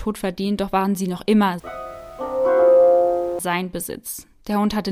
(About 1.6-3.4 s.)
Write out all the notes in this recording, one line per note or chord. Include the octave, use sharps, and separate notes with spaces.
D#5 E5 F#5 D#6
C4 D4 A#4
E4 F#4 C5 F5
F4 G#4 F5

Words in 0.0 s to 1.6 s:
Tod verdient, doch waren sie noch immer